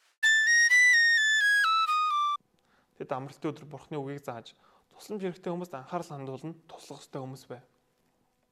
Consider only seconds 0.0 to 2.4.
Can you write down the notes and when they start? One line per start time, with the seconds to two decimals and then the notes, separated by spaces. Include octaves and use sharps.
0.23 A6
0.47 A#6
0.70 B6
0.93 A#6
1.17 A6
1.41 G#6
1.64 E6
1.87 D#6
2.11 D6